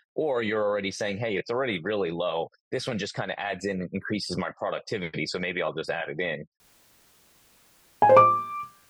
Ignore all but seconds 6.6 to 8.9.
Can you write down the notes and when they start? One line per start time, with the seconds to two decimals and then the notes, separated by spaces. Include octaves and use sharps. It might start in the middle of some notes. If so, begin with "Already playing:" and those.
8.02 G#5
8.09 C5
8.17 D6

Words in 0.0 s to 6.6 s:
or you're already saying, hey, it's already really low. This one just kind of adds in and increases my productivity. So maybe I'll just add it in.